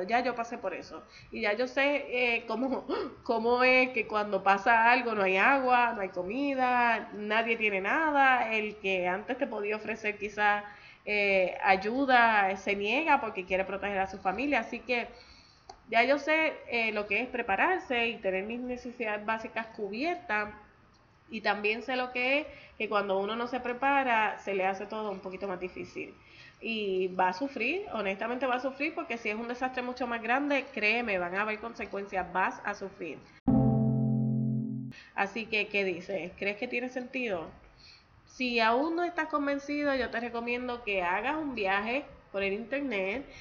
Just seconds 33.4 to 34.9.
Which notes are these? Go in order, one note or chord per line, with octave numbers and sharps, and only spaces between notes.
C3 A3 C4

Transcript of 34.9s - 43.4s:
Así que, ¿qué dices? ¿Crees que tiene sentido? Si aún no estás convencido, yo te recomiendo que hagas un viaje por el internet